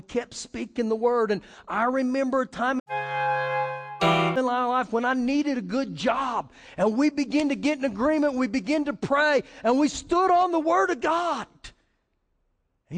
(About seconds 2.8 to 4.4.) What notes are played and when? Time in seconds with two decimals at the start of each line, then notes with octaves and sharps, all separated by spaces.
2.89 C#3 C5 G#5
4.01 E3 G3 F#4 F5 D6